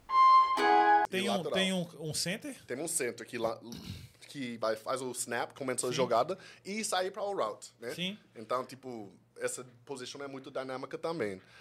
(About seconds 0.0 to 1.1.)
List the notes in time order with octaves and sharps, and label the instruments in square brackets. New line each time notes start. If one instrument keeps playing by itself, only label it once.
[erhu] C6
[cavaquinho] E4 G#4 F#5 [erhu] G#5